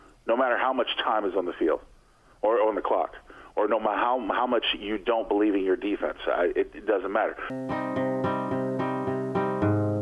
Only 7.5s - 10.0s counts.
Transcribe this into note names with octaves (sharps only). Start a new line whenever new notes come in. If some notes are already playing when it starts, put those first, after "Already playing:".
Already playing: C3
G3 C4 D#4
C3
G3 C4 D#4
C3
G3 C4 D#4
C3
G3 C4 D#4
G#2